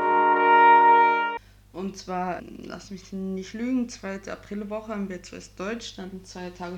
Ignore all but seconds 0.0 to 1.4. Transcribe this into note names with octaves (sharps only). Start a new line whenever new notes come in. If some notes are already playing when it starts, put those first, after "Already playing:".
Already playing: G#3 D4 F#4 A#4
A#4
A#4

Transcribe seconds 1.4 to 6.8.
Und zwar, lass mich nicht lügen, zweite Aprilwoche haben wir zuerst Deutsch, dann zwei Tage